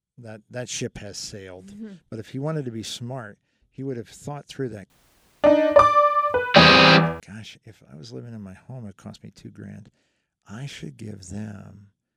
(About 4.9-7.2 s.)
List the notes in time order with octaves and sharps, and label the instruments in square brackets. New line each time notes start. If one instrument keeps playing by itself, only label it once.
[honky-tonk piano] D4 D#4
D5 D6
B4
[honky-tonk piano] E2 D5 [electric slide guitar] G3 C4 G#4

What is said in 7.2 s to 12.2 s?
Gosh, if I was living in my home, it cost me two grand. I should give them